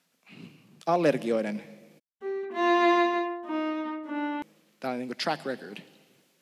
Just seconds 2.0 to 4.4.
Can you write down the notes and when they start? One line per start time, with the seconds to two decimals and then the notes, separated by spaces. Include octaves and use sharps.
2.22 G4
2.52 F4
3.46 D#4
4.07 D4